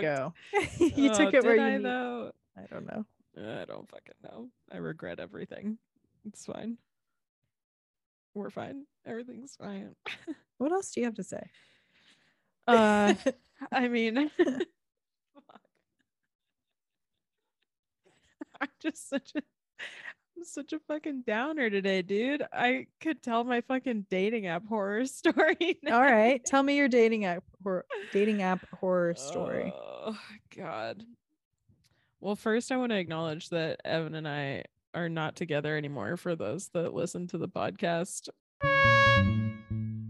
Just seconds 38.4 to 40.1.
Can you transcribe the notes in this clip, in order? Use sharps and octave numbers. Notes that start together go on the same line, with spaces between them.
D3 C#5
A#2
A#2
G2
A2
A2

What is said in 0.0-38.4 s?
to go. you Oh, took it where you I, need-. I don't know. I don't fucking know. I regret everything. It's fine. We're fine. Everything's fine. What else do you have to say? Uh I mean fuck. I'm just such a I'm such a fucking downer today, dude. I could tell my fucking dating app horror story. All right, tell me your dating app dating app horror story. Oh god. Well, first I want to acknowledge that Evan and I are not together anymore for those that listen to the podcast.